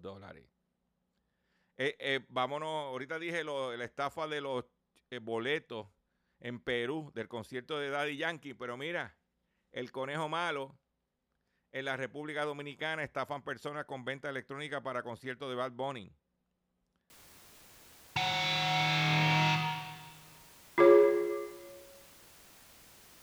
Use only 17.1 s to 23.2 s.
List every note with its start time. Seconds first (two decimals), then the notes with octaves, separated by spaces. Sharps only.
18.16 D#3 F#5
20.78 F4 G#4 C#5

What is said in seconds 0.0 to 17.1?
dólares. Eh, eh, vámonos, ahorita dije la estafa de los eh, boletos en Perú del concierto de Daddy Yankee, pero mira, el conejo malo en la República Dominicana estafan personas con venta electrónica para conciertos de Bad Bunny.